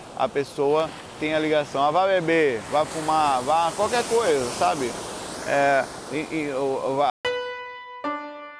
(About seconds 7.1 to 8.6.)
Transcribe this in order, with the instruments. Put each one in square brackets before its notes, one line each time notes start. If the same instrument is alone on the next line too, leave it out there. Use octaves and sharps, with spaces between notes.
[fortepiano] B4 B5
D4 D5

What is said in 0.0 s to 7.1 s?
a pessoa tenha ligação. Ah, vá beber, vá fumar, vá qualquer coisa, sabe? É, e, e,